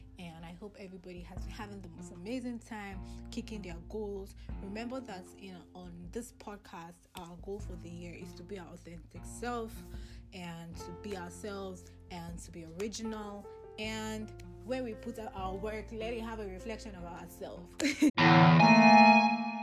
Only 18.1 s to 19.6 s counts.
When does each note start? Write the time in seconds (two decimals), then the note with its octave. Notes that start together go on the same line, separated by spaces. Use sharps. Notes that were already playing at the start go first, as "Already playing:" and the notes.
18.18 E2 A2 D3
18.60 A3 A#3 G#5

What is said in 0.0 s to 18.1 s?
and I hope everybody has been having the most amazing time, kicking their goals. Remember that you know on this podcast, our goal for the year is to be our authentic self, and to be ourselves, and to be original, and when we put out our work, let it have a reflection of ourselves.